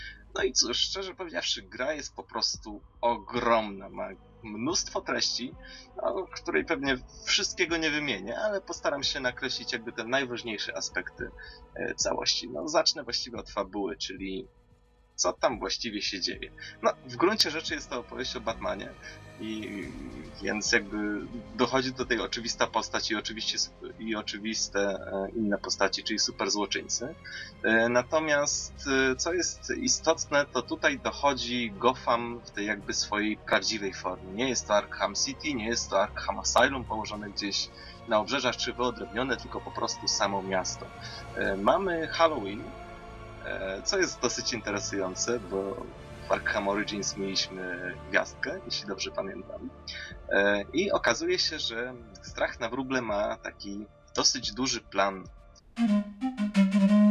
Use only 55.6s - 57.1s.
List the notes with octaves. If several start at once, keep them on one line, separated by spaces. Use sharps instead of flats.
A#3
G#3
C4
G#3
G3
G#3
G3
G#3